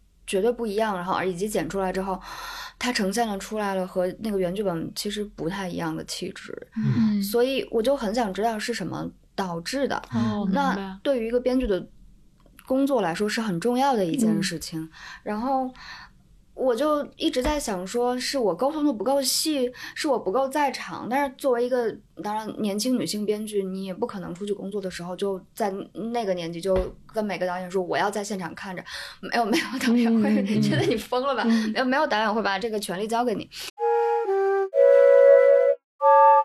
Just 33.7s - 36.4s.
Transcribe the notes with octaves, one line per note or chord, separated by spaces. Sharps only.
A#4 G#5
G4
B4 C#5 E5
C#5 A5 D6